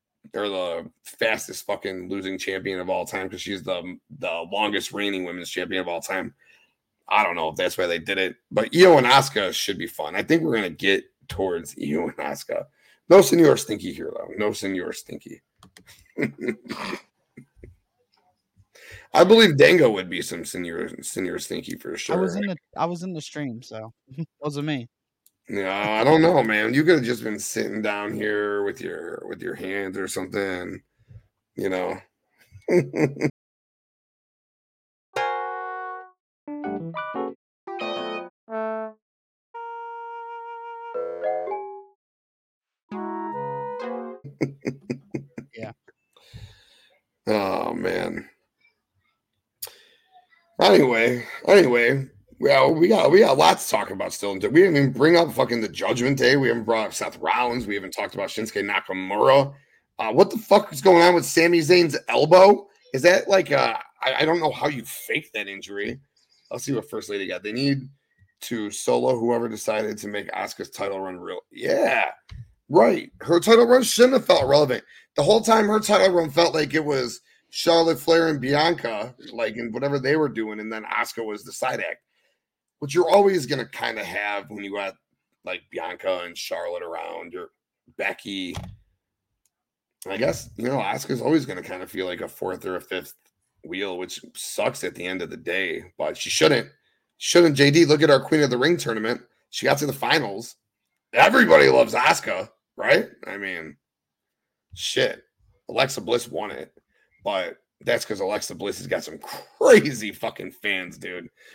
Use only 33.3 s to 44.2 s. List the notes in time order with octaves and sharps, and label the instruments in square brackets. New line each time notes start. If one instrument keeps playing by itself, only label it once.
[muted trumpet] F#4 [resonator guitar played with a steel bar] A#4 C5 G#5
[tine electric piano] D4
A1 G3 A3 D4 G4 F#5
E3
D#5 B5 D6 F#6
A#3 C#4 F#4 G#4 A4 B4
[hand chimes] F4 [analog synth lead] G4
[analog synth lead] A3 [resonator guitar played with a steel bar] B3 D5 [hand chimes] F4 C5 G5 [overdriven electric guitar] D#5
[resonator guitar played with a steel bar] F#3 B3 [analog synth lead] A3
[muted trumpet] A3
[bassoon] A#4
[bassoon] F2 [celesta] B4
[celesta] C5 D#5 F#5
G4 G#5
[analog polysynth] G#3 [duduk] E4 [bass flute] F#4 [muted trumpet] A#5
[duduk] C#3 [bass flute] B4
[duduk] A#3 [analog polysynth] F#4 G#4 C5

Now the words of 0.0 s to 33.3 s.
or the fastest fucking losing champion of all time because she's the the longest reigning women's champion of all time. I don't know if that's why they did it, but Io and Asuka should be fun. I think we're gonna get towards Io and Asuka. No Senor Stinky here though. No Senor Stinky. I believe Dango would be some Senor Senor Stinky for sure. I was in the I was in the stream, so it wasn't me. No, I don't know, man. You could have just been sitting down here with your with your hands or something, you know.